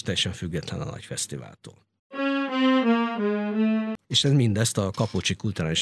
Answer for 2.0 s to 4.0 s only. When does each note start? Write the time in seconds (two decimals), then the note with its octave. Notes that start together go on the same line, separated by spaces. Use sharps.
2.15 C#4
2.50 C4
2.85 A#3
3.19 G#3
3.54 A3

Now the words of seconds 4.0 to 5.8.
és ez mindezt a Kapocsi Kulturális